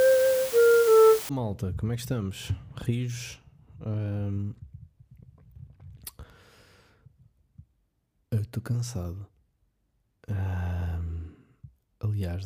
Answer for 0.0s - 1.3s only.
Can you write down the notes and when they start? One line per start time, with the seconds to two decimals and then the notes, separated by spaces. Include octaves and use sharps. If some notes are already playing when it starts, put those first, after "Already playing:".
Already playing: C5
0.53 A#4
0.84 A#4
0.88 A4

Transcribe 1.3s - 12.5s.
malta, como é que estamos? Rios. Ahm, Eu estou cansado. Ahm, Aliás,